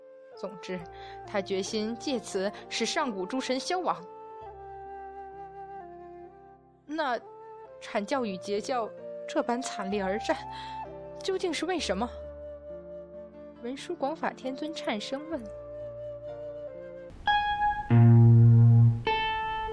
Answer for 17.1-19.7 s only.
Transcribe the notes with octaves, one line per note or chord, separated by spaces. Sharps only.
G#5
A#2
A4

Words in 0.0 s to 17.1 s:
总之，他决心借此使上古诸神消亡。那阐教与截教这般惨烈而战，究竟是为什么？文殊广法天尊颤声问